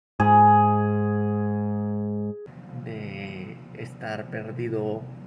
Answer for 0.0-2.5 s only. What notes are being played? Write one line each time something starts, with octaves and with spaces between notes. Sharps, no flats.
G#2 G#4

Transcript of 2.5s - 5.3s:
de estar perdido,